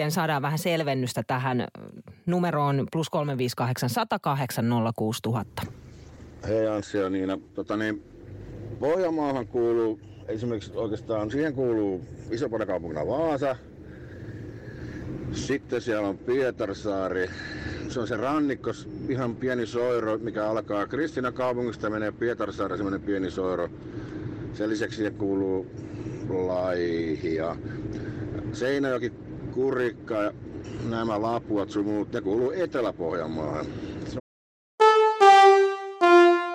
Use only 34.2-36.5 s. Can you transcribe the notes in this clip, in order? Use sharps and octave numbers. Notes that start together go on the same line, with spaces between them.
A4
G4
F4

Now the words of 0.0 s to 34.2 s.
ja saadaan vähän selvennystä tähän numeroon plus 358 108 06000. Hei Anssi ja Niina. Tota niin, Pohjanmaahan kuuluu esimerkiksi oikeastaan, siihen kuuluu iso kaupunkina Vaasa. Sitten siellä on Pietarsaari. Se on se rannikko, ihan pieni soiro, mikä alkaa Kristina kaupungista menee Pietarsaari, semmoinen pieni soiro. Sen lisäksi siihen kuuluu Laihi ja Seinäjoki, Kurikka ja nämä Lapuat sun muut, ne kuuluu Etelä-Pohjanmaahan. Se